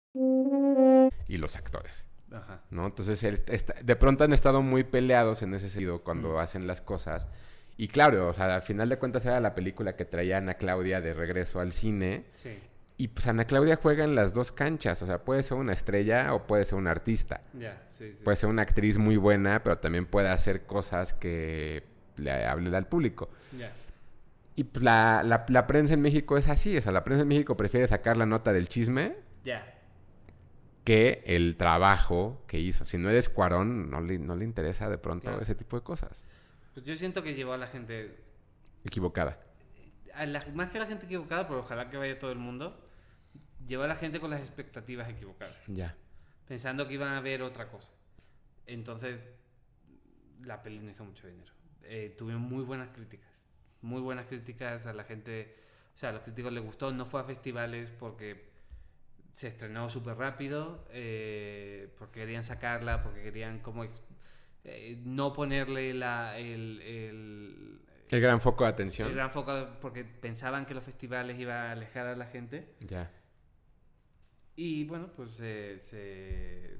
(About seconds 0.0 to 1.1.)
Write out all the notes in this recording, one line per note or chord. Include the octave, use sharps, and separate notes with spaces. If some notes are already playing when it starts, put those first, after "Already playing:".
C4
C#4
C4